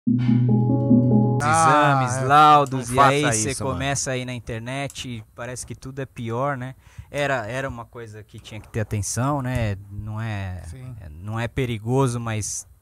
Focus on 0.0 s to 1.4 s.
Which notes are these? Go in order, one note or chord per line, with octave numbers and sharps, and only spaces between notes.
B2
B2
G#3
C#4
B2
G#3